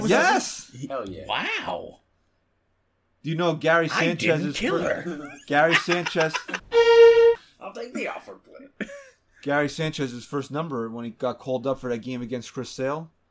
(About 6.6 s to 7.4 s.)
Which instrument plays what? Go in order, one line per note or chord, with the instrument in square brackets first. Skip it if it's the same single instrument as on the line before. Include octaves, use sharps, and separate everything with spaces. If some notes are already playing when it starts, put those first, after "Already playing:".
[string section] A#4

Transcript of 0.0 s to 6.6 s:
What Yes! his- Hell yeah. Wow. Do you know Gary I Sanchez didn't is kill first- Gary Sanchez.